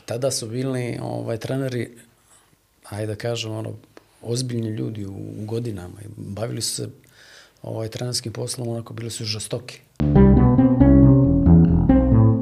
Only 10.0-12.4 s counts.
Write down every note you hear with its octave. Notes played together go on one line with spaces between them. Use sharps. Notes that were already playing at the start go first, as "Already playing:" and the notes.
Already playing: D2
C2 G3
B2 B3
B2 C4
C2 C#4
C3
E1
E2
E1
B1 C4
A2